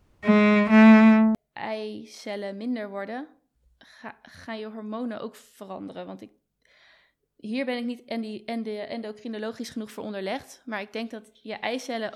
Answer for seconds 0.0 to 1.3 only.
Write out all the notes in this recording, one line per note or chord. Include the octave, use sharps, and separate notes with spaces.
G#3
A3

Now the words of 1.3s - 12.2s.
eicellen minder worden, ga, gaan je hormonen ook veranderen. Want ik, hier ben ik niet ende- endocrinologisch genoeg voor onderlegd. Maar ik denk dat je eicellen